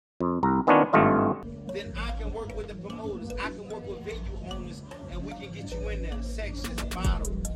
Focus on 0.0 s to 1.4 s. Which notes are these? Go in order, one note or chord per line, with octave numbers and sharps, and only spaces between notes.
F2
C2 A#5
D#3 B3 C#4 D4 F4 C#5
G#1 G2 A3 F4 D#5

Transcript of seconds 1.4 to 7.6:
then I can work with the promoters. I can work with venue owners, and we can get you in there. Sections, bottle,